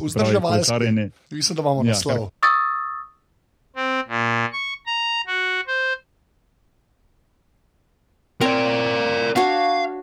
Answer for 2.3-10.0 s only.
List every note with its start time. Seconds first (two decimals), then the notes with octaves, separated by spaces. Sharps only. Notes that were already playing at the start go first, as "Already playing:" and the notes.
2.43 C#6 D#6 E6 A6
3.76 C4
4.08 A#2
4.53 C#6
4.86 A#5
5.27 F#4
5.67 C5
8.41 C4 A#4 C#5 D5
9.36 D4 F#4 C#5 F5